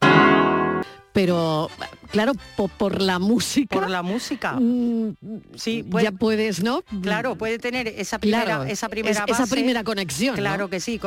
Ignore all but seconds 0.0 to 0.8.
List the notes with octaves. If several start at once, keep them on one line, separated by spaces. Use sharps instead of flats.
E2 D#3 G#3 C#4 F#4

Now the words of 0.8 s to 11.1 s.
pero claro, po- por, la música. Por la música. Sí, ya puedes, ¿no? Claro, puede tener esa primera, Claro, esa primera es- esa base. primera conexión, ¿no? Claro que sí.